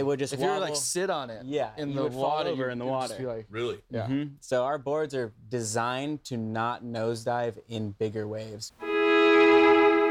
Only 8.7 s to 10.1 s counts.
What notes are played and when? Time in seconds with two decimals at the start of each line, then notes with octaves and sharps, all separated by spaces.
8.84 E4 G#4